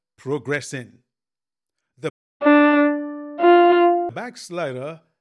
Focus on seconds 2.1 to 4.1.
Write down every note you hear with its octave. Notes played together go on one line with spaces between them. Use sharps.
D4
F4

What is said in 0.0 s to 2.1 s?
progressing. The